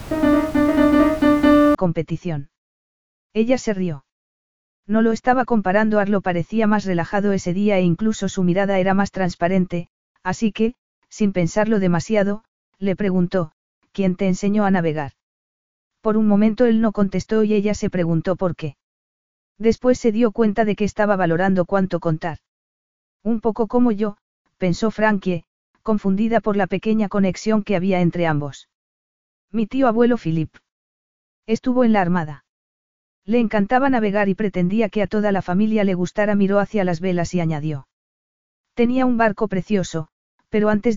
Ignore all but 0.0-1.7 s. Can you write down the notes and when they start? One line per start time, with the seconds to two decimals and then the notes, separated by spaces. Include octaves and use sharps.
0.11 D#4
0.23 D4
0.33 D#4
0.55 D4
0.68 D#4
0.77 D4
0.92 D4
0.99 D#4
1.22 D4
1.43 D4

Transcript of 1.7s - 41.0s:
competición. Ella se rió. No lo estaba comparando, Arlo parecía más relajado ese día e incluso su mirada era más transparente, así que, sin pensarlo demasiado, le preguntó, ¿quién te enseñó a navegar? Por un momento él no contestó y ella se preguntó por qué. Después se dio cuenta de que estaba valorando cuánto contar. Un poco como yo, pensó Frankie, confundida por la pequeña conexión que había entre ambos. Mi tío abuelo Philip. Estuvo en la armada. Le encantaba navegar y pretendía que a toda la familia le gustara. Miró hacia las velas y añadió. Tenía un barco precioso, pero antes